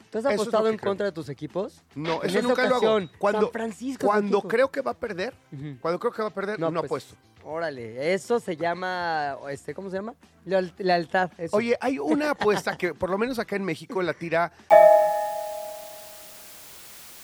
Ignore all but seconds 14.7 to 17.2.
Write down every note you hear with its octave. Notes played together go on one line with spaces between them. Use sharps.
D#5 E5 G#5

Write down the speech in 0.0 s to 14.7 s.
¿Tú has apostado en creo. contra de tus equipos? No, En eso nunca lo hago. ocasión, Cuando, San Francisco cuando creo que va a perder, cuando creo que va a perder, no, pues, apuesto. Órale, eso se llama, este, ¿cómo se llama? Leal- lealtad. eso. Oye, hay una apuesta que por lo menos acá en México la tira